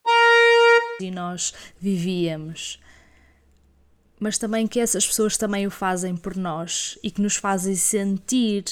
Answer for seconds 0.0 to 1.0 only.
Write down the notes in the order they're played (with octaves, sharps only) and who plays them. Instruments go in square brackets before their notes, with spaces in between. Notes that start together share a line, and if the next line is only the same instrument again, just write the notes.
[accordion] A#4 A#5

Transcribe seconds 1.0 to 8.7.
e nós vivíamos. Mas também que essas pessoas também o fazem por nós e que nos fazem sentir